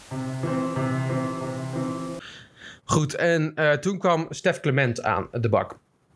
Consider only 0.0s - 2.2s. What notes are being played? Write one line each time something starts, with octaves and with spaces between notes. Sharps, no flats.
C3
E3 C4
C3
E3 C4
C3
E3 C4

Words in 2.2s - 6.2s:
Goed, en eh, toen kwam Stef Clement aan de bak.